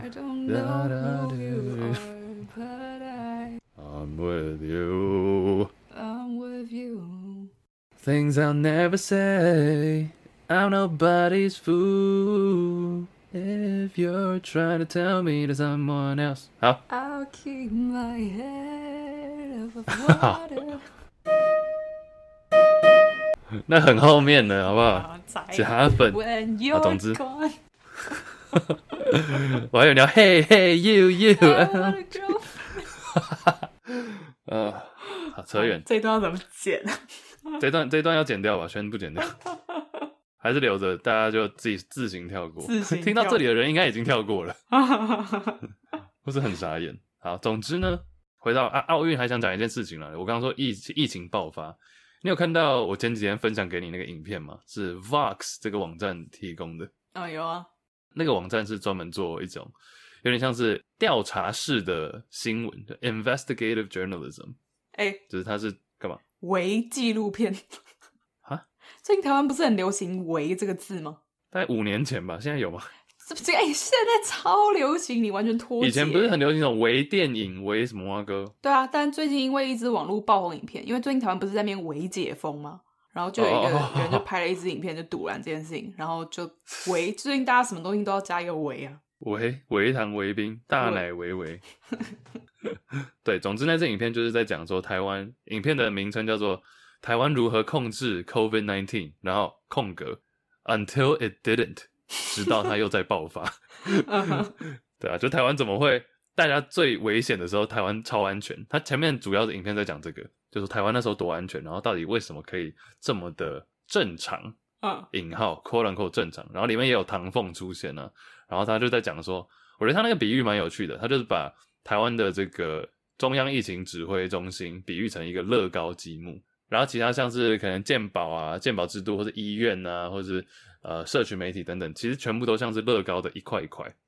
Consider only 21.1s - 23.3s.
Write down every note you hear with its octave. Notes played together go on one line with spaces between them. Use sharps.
D#5
D#5
D#5